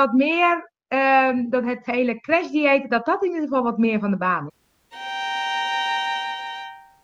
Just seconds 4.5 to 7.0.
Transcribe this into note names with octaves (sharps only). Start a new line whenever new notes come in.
G5 A#5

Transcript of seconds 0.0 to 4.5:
wat meer, ehm, dat het hele crash dieet, dat dat in ieder geval wat meer van de baan